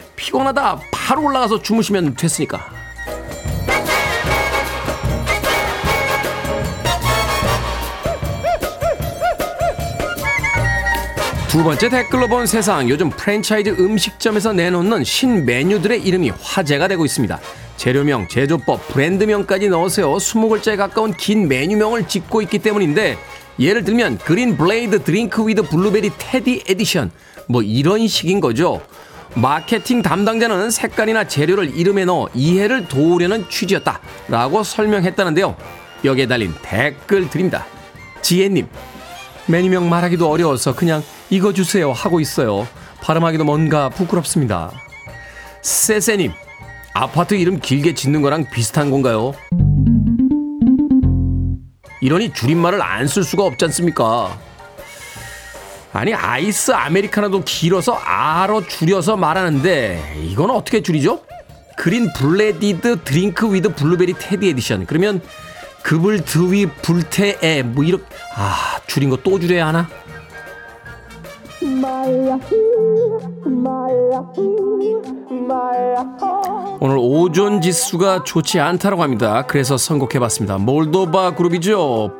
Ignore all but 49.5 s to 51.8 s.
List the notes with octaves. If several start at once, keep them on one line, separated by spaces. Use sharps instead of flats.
F3
G#1 G2 D3 G3
C4
A#3
G#3
A#3
C4
D4
A#3
C4
D4
C4
F1 F2 C3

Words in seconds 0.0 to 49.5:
피곤하다 바로 올라가서 주무시면 됐으니까. 두 번째 댓글로 본 세상 요즘 프랜차이즈 음식점에서 내놓는 신 메뉴들의 이름이 화제가 되고 있습니다. 재료명, 제조법, 브랜드명까지 넣어서요 20글자에 가까운 긴 메뉴명을 짓고 있기 때문인데 예를 들면 Green Blended Drink with Blueberry Teddy Edition 뭐 이런 식인 거죠. 마케팅 담당자는 색깔이나 재료를 이름에 넣어 이해를 도우려는 취지였다 라고 설명했다는데요. 여기에 달린 댓글 드립니다. 지혜님, 메뉴명 말하기도 어려워서 그냥 이거 주세요 하고 있어요. 발음하기도 뭔가 부끄럽습니다. 세세님, 아파트 이름 길게 짓는 거랑 비슷한 건가요?